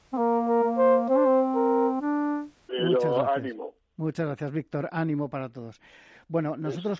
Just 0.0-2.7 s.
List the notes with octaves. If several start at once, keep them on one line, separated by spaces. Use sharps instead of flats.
C4
A#3 A#4
A#4
A#3
C5
C4 C5
D4
C4
A#4
D4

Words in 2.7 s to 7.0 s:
muchas gracias. ánimo. Muchas gracias, Víctor. Ánimo para todos. Bueno, nosotros